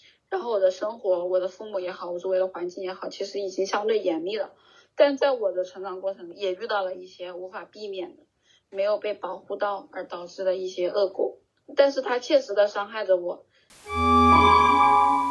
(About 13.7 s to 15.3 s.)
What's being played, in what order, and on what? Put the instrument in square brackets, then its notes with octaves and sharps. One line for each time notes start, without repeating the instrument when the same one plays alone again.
[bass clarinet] E2 [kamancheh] G#4 D6
[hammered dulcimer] B5 C6
[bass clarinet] C#4